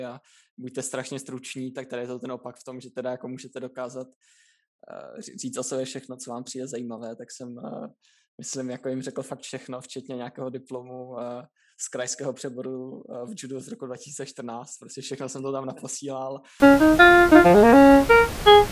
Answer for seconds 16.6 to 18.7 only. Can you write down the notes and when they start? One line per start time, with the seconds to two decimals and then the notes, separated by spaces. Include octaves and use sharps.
16.62 C#4
16.80 D#4
16.99 F4
17.32 D#4
17.35 F4
17.44 F3
17.54 G#3
17.63 A#3
17.73 C#4
18.10 A#4
18.46 G#4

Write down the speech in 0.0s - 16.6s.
a buďte strašně struční, tak tady je to ten opak v tom, že teda jako můžete dokázat uh, říct o sobě všechno, co vám přijde zajímavé, tak jsem myslím, jako jim řekl fakt všechno, včetně nějakého diplomu uh, z krajského přeboru uh, v judu z roku 2014. Prostě všechno jsem to tam naposílal.